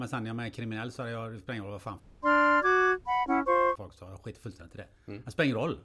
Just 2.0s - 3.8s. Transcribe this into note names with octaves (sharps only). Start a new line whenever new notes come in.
D4 D5 C6 F6
F#4 D6 G#6
F#5 B5
C#4 E4 F#5
F4 C5 C#6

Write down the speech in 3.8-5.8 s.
folk sa. Jag skit fullständigt i det. Det spelar ingen roll.